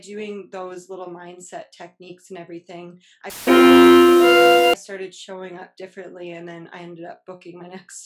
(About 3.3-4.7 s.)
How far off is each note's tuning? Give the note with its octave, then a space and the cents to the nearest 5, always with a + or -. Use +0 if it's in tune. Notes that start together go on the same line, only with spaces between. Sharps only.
C4 +0 F4 +0
B4 +0 F5 +0